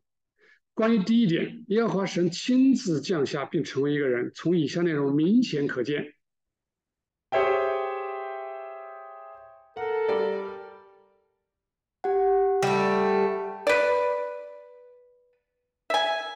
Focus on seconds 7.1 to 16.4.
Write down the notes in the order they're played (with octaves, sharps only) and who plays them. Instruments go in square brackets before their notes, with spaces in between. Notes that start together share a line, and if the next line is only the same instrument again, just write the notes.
[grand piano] G4 G#4 C5 C#5 E5 G5
[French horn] A4 [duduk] A#4 [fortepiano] F#5
[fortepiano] G3 D5
[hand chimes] G4 F#5
[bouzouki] G3 A3
[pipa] B4 D5
E5 G#5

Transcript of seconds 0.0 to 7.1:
关于第一点，耶和华神亲自降下并成为一个人，从以下内容明显可见：